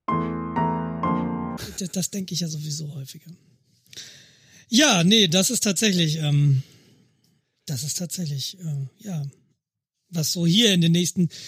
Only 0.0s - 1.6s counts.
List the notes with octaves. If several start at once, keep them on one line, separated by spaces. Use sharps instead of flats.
E2 E3 A3 C6
E2 E3 A3 A#5
F2 D3 F3 A#3 C6